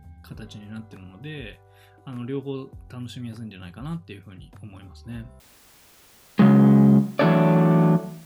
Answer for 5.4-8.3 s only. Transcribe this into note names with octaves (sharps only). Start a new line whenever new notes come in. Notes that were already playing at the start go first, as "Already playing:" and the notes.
C#3 F#3 G#3
E3 F#3 A3 D4 C#5 D5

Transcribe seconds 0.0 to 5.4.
形になってるので、あの両方楽しみやすいんじゃないかなっていう風に思いますね。